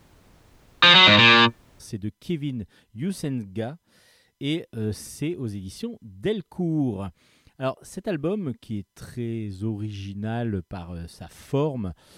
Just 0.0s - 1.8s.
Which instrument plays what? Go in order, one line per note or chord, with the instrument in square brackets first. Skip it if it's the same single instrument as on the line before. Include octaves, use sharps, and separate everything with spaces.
[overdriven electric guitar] F3
F#3
G#2
A#2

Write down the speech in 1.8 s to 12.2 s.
C'est de Kevin Yusenga et euh, c'est aux éditions Delcourt. Alors cet album qui est très original par euh, sa forme